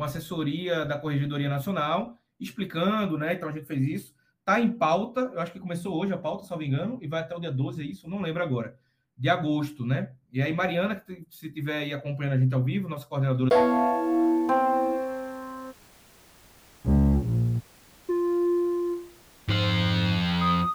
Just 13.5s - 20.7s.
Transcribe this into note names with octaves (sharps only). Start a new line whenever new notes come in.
B3 E4 C#5 F5 A5
C4
C#2
A#1
F4
F2 G#2 C5
D#6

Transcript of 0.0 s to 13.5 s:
assessoria da Corregedoria Nacional, explicando, né? Então a gente fez isso. Está em pauta, eu acho que começou hoje a pauta, se não me engano, e vai até o dia 12, é isso? Não lembro agora. De agosto, né? E aí, Mariana, que se estiver aí acompanhando a gente ao vivo, nossa coordenadora